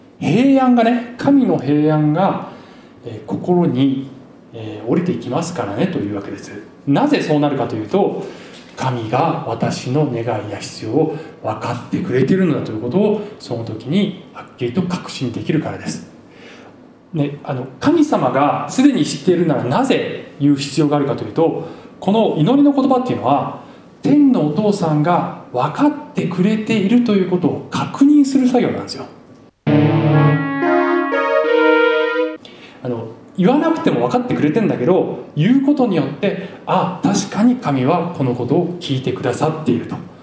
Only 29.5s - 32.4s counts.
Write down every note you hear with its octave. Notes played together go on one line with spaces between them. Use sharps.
A2 D3 D#3
C#4
D#4 F4
A#4 C#5 D#5
D#4 A#4 B4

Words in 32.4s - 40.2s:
あの言わなくても分かってくれてんだけど言うことによってあ確かに神はこのことを聞いてくださっていると